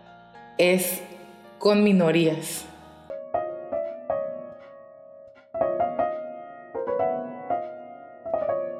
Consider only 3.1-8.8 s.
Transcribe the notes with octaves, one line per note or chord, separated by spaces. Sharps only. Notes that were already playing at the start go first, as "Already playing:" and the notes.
Already playing: C#5 D#5
D#5 F5
D5 E5
C#5 D#5
E5
C#5 D#5
D#5 F5
D#5 F5
A#4 C5
B4 C#5
E5 F#5
D#5 F5
E5
D#5
D5
C#5 D#5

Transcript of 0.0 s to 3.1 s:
es con minorías,